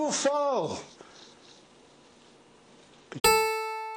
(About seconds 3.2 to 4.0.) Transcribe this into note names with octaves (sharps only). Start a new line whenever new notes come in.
A4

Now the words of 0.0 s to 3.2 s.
will fall. But